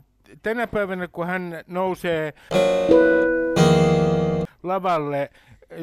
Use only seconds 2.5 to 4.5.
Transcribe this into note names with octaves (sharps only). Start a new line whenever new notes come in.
A#1 F#3
E4 B4
E2 D#3 F3 A#3